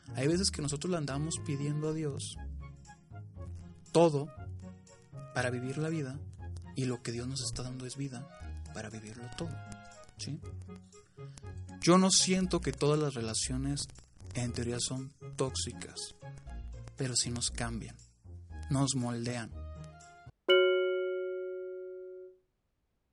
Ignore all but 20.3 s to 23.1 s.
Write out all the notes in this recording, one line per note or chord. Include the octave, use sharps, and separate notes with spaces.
F#4 C#5 F6 C#7 F#7